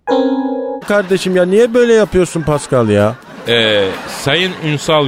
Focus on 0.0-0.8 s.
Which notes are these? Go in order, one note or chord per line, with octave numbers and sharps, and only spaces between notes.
C4 C#4 A#4 B4 G#5